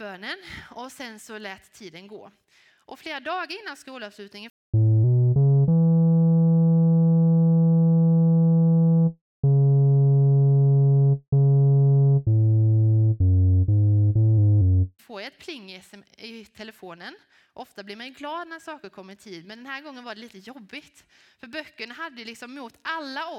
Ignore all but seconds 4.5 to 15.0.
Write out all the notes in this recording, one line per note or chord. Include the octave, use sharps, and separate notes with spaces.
A2
B2
C#3
E3
C#3
C#3
A2
F#2
G#2
A2
G#2
F#2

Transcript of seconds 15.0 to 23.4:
får jag ett pling i telefonen. Ofta blir man ju glad när saker kommer i tid, men den här gången var det lite jobbigt. För böckerna hade liksom mot alla